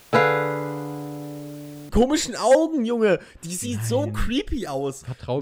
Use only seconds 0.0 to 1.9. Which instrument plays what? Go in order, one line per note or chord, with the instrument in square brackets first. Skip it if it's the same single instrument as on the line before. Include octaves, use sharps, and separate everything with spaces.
[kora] D3 G#4 B4 F5